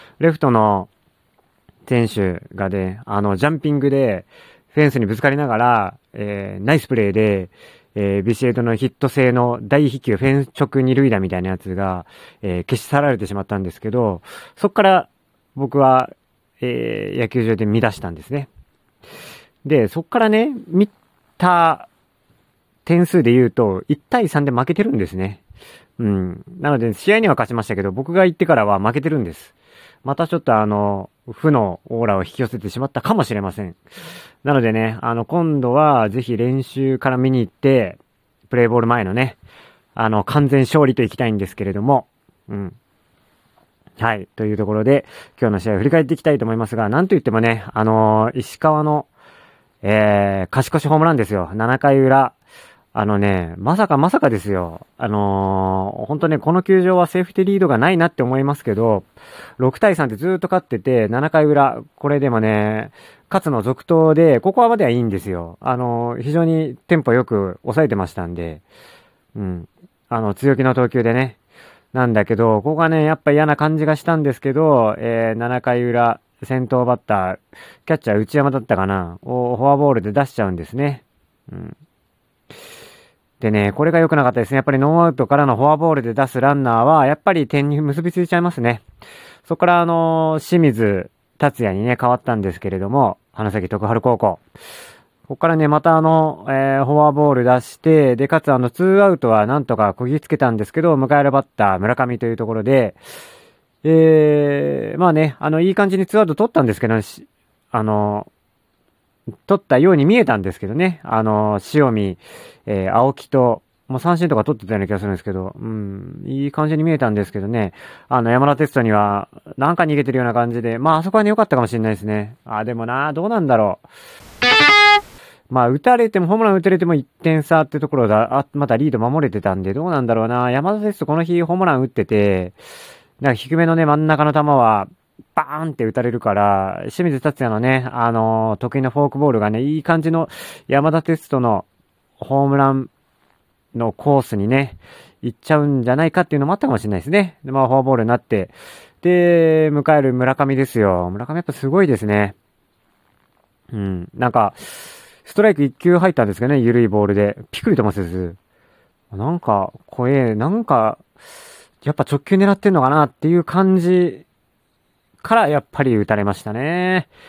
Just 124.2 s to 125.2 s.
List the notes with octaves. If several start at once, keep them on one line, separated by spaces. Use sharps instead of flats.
B3
A4
D4
G#4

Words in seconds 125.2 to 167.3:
まあ、打たれても、ホームラン打たれても1点差ってところだ、あ、またリード守れてたんで、どうなんだろうな。山田哲人この日ホームラン打ってて、なんか低めのね、真ん中の球は、バーンって打たれるから、清水達也のね、あのー、得意なフォークボールがね、いい感じの山田哲人のホームランのコースにね、行っちゃうんじゃないかっていうのもあったかもしれないですね。で、まあ、フォアボールになって、で、迎える村上ですよ。村上やっぱすごいですね。うん。なんか、ストライク1球入ったんですけどね、緩いボールで。ピクリともせず。なんか、怖え、なんか、やっぱ直球狙ってんのかなっていう感じからやっぱり打たれましたね。